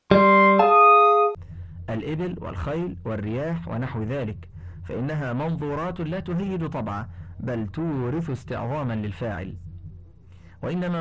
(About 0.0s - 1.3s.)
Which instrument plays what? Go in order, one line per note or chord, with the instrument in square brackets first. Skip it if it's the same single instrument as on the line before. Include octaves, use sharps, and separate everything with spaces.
[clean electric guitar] G3 [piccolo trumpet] C6
[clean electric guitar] G#4 F5 A5 [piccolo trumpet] D#6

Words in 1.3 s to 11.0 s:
الإبل والخيل والرياح ونحو ذلك فإنها منظورات لا تهيج طبعا بل تورث استعظاما للفاعل. وإنما